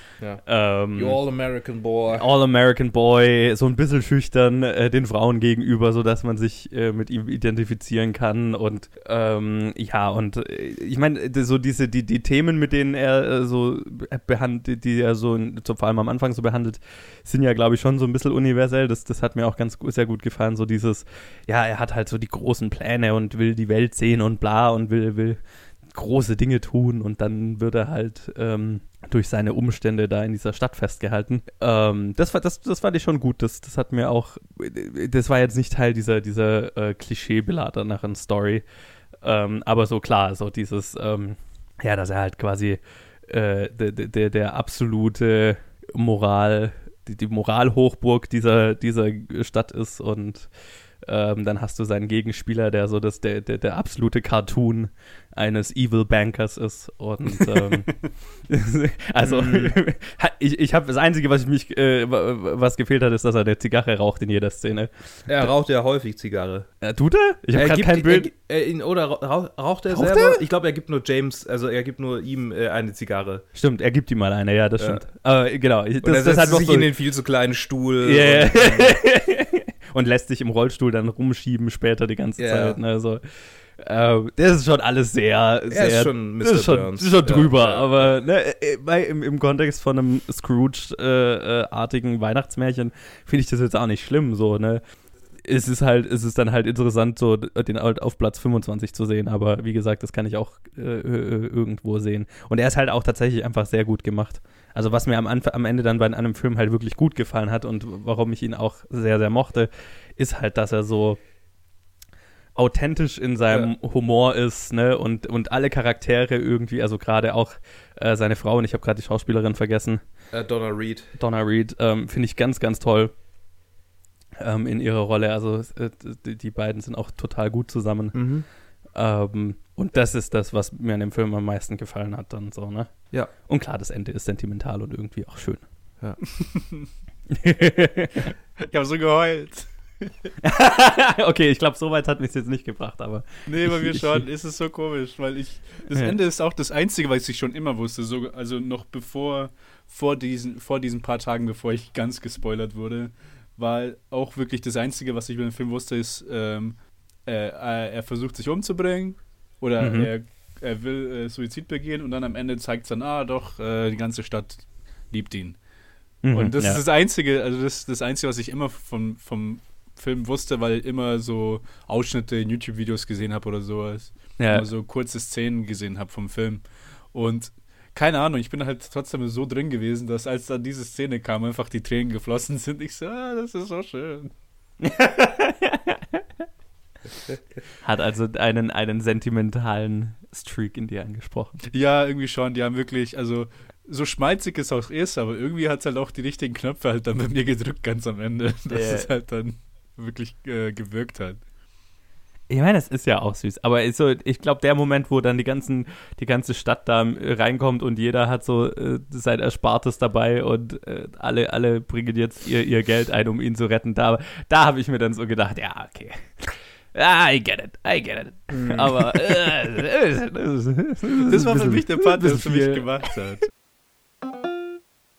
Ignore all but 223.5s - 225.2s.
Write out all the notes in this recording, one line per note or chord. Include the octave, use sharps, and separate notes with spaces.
C4
B3
F4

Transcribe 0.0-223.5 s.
ja. Ähm, You All-American Boy. All-American Boy, so ein bisschen schüchtern äh, den Frauen gegenüber, so dass man sich äh, mit ihm identifizieren kann und ähm, ja und äh, ich meine so diese die die Themen, mit denen er äh, so behandelt, die er so vor allem am Anfang so behandelt, sind ja glaube ich schon so ein bisschen universell. Das das hat mir auch ganz sehr gut gefallen, so dieses ja er hat halt so die großen Pläne und will die Welt sehen und bla und will will große Dinge tun und dann wird er halt ähm, durch seine Umstände da in dieser Stadt festgehalten. Ähm, das, das, das fand ich schon gut. Das, das hat mir auch, das war jetzt nicht Teil dieser, dieser äh, klischeebeladenen Story. Ähm, aber so klar, so dieses, ähm, ja, dass er halt quasi äh, der, der, der absolute Moral, die, die Moralhochburg dieser, dieser Stadt ist und ähm, dann hast du seinen Gegenspieler, der so das, der, der, der absolute Cartoon eines Evil Bankers ist. Und ähm, also Mhm. ich, ich habe das Einzige, was ich mich, äh, was gefehlt hat, ist, dass er eine Zigarre raucht in jeder Szene. Er raucht ja häufig Zigarre. Äh, tut er? Ich habe Er kein Bild. Er, er, oder rauch, raucht er Raucht selber? Ich glaube, er gibt nur James, also er gibt nur ihm äh, eine Zigarre. Stimmt, er gibt ihm mal eine, ja, das Ja. stimmt. Aber genau, ich- Und er das, das setzt hat sich so, in den viel zu kleinen Stuhl. Yeah. Und, und lässt sich im Rollstuhl dann rumschieben später die ganze Ja. Zeit. Ne, so. ähm, das ist schon alles sehr, sehr ist schon das ist schon, ist schon drüber, ja. aber ne, äh, bei, im, im Kontext von einem Scrooge-artigen Weihnachtsmärchen finde ich das jetzt auch nicht schlimm, so, ne. Es ist halt, es ist dann halt interessant, so den halt auf Platz 25 zu sehen, aber wie gesagt, das kann ich auch äh, äh, irgendwo sehen. Und er ist halt auch tatsächlich einfach sehr gut gemacht. Also was mir am, Anfang, am Ende dann bei einem Film halt wirklich gut gefallen hat und warum ich ihn auch sehr, sehr mochte, ist halt, dass er so authentisch in seinem Humor ist, ne, und, und alle Charaktere irgendwie, also gerade auch äh, seine Frau, und ich habe gerade die Schauspielerin vergessen, äh, Donna Reed. Donna Reed, ähm, finde ich ganz, ganz toll ähm, in ihrer Rolle. Also äh, die, beiden sind auch total gut zusammen. Mhm. Ähm, und das ist das, was mir an dem Film am meisten gefallen hat, dann so, ne? Ja. Und klar, das Ende ist sentimental und irgendwie auch schön. Ja. Ich habe so geheult. okay, ich glaube, so weit hat mich es jetzt nicht gebracht, aber. Nee, bei mir schon. Es ist so komisch, weil ich. Das Ja. Ende ist auch das Einzige, was ich schon immer wusste. So, also noch bevor, vor diesen, vor diesen paar Tagen, bevor ich ganz gespoilert wurde, war auch wirklich das Einzige, was ich über den Film wusste, ist, ähm, äh, äh, er versucht sich umzubringen oder Mhm. er, er will äh, Suizid begehen und dann am Ende zeigt es dann, ah doch, äh, die ganze Stadt liebt ihn. Mhm, Und das ja. ist das Einzige, also das ist das Einzige, was ich immer vom, vom Film wusste, weil ich immer so Ausschnitte in YouTube-Videos gesehen habe oder sowas. ja. Immer so kurze Szenen gesehen habe vom Film. Und keine Ahnung, ich bin halt trotzdem so drin gewesen, dass als dann diese Szene kam, einfach die Tränen geflossen sind. Ich so, ah, das ist so schön. Hat also einen, einen sentimentalen Streak in dir angesprochen. Ja, irgendwie schon. Die haben wirklich, also so schmalzig es auch ist, aber irgendwie hat es halt auch die richtigen Knöpfe halt dann bei mir gedrückt ganz am Ende, dass Ja. es halt dann wirklich äh, gewirkt hat. Ich meine, es ist ja auch süß, aber so, ich glaube, der Moment, wo dann die ganzen, die ganze Stadt da äh, reinkommt und jeder hat so äh, sein Erspartes dabei und äh, alle, alle bringen jetzt ihr, ihr Geld ein, um ihn zu retten, da, da habe ich mir dann so gedacht, ja, okay. Ah, I get it, I get it. Aber äh, Das war für mich der Part, der es für mich gemacht hat.